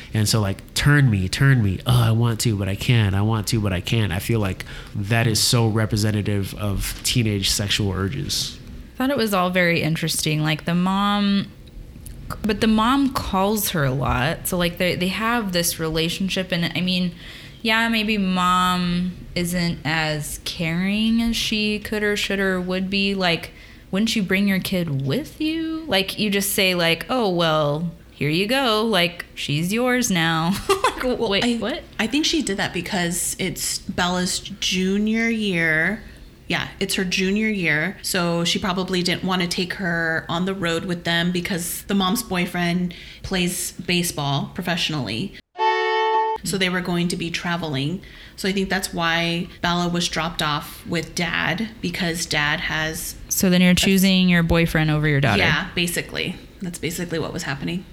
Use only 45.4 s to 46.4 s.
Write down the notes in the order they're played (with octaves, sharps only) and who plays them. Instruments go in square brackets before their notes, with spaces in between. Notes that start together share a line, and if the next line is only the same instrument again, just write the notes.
[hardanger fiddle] F#4 A4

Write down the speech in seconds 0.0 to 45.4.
And so, like, turn me, turn me. Oh, I want to, but I can't. I want to, but I can't. I feel like that is so representative of teenage sexual urges. I thought it was all very interesting. Like the mom, but the mom calls her a lot. So like they they have this relationship, and I mean, yeah, maybe mom isn't as caring as she could or should or would be. Like, wouldn't you bring your kid with you? Like you just say like, oh well. Here you go. Like she's yours now. like, wait, I, what? I think she did that because it's Bella's junior year. Yeah, it's her junior year. So she probably didn't want to take her on the road with them because the mom's boyfriend plays baseball professionally.